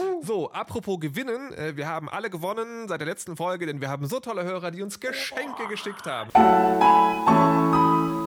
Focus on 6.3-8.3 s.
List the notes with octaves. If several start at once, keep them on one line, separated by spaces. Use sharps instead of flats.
F#3 A3 E4 F#5 A5
G#5 B5
E3 A3 C#4 E4 A5 C#6
B5 D#6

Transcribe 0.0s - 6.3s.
So, apropos gewinnen, äh, wir haben alle gewonnen seit der letzten Folge, denn wir haben so tolle Hörer, die uns Geschenke geschickt haben.